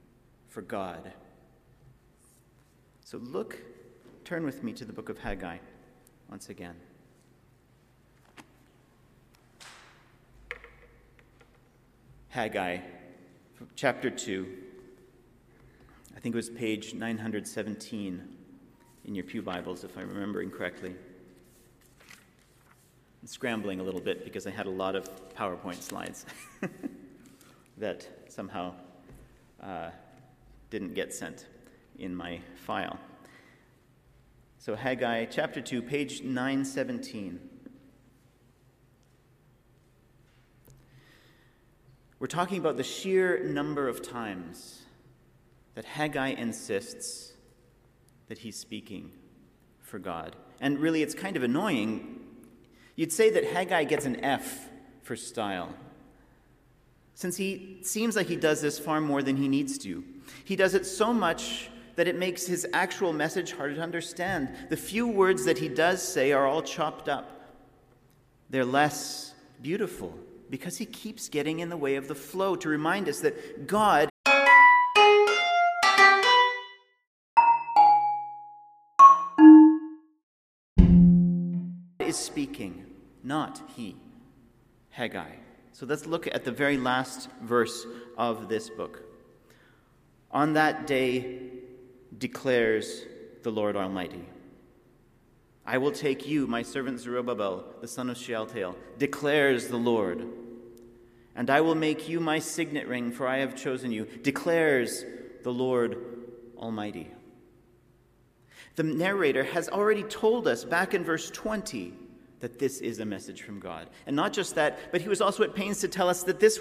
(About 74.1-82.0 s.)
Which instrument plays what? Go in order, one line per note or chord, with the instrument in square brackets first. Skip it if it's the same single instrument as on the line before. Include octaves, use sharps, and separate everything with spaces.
[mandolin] C#4
B5
G#4
F5
G4
G4
B4
[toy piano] A#5
G#5
C#6
D#4
[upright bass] F3 C4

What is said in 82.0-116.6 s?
is speaking not he, Haggai. So let's look at the very last verse of this book. On that day declares the Lord Almighty. I will take you, my servant Zerubbabel, the son of Shealtiel, declares the Lord. And I will make you my signet ring, for I have chosen you, declares the Lord Almighty. The narrator has already told us back in verse 20 that this is a message from God. And not just that, but he was also at pains to tell us that this